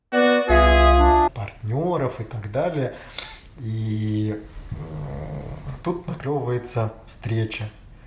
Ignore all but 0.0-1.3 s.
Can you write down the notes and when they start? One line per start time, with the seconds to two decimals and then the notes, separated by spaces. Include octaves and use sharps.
0.13 B3 F#4 D5
0.49 C2 F4 G#4 E5
0.98 D4